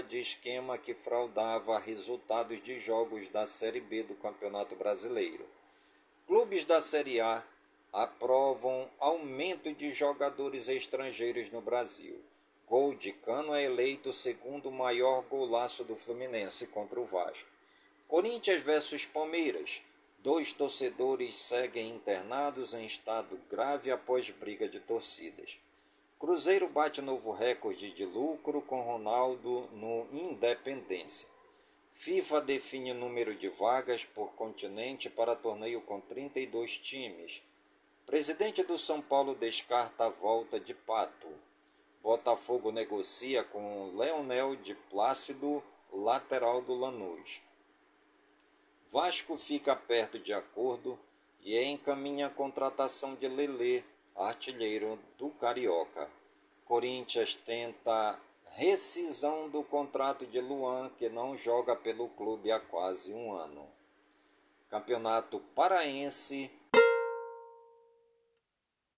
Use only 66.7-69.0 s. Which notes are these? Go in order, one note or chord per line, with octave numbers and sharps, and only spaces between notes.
A#4 C5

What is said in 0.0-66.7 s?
de esquema que fraudava resultados de jogos da Série B do Campeonato Brasileiro. Clubes da Série A aprovam aumento de jogadores estrangeiros no Brasil. Gol de Cano é eleito o segundo maior golaço do Fluminense contra o Vasco. Corinthians versus Palmeiras. Dois torcedores seguem internados em estado grave após briga de torcidas. Cruzeiro bate novo recorde de lucro com Ronaldo no Independência. FIFA define número de vagas por continente para torneio com 32 times. Presidente do São Paulo descarta a volta de Pato. Botafogo negocia com Leonel de Plácido, lateral do Lanús. Vasco fica perto de acordo e encaminha a contratação de Lelê, artilheiro do Carioca. Corinthians tenta rescisão do contrato de Luan, que não joga pelo clube há quase um ano. Campeonato Paraense,